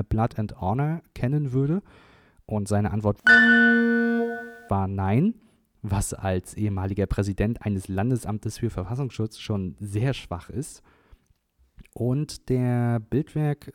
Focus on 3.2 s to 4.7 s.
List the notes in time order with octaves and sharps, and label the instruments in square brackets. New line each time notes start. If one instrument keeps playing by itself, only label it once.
[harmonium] A#3 [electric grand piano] F#6 A6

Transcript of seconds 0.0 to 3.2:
Blood and Honor kennen würde. Und seine Antwort